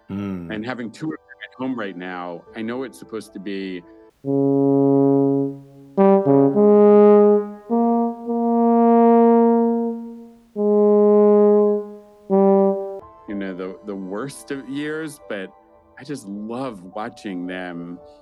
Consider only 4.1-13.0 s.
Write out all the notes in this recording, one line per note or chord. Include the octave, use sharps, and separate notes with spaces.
C#3
G3
C#3
G#3
A#3
A#3
G#3
G3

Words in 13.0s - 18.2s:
you know the the worst of years but i just love watching them